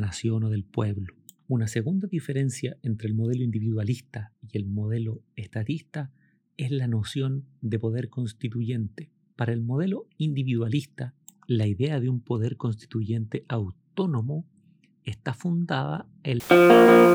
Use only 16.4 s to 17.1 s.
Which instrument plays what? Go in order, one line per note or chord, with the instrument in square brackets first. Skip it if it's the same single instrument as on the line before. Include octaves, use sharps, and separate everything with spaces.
[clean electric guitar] F3
A#3
F3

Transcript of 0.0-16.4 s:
nación o del pueblo. Una segunda diferencia entre el modelo individualista y el modelo estatista es la noción de poder constituyente. Para el modelo individualista, la idea de un poder constituyente autónomo está fundada en